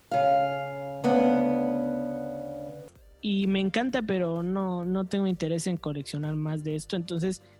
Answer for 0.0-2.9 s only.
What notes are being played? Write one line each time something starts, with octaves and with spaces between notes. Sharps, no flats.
C#3 F5
D2 C#3 B3 F#5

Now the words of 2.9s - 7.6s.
y me encanta, pero no, no tengo interés en coleccionar más de esto. Entonces